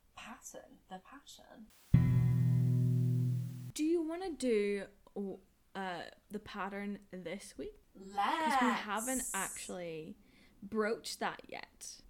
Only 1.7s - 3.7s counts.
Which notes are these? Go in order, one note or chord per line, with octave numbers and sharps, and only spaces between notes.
B2 E3 F#3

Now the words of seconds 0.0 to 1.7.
pattern? The pattern.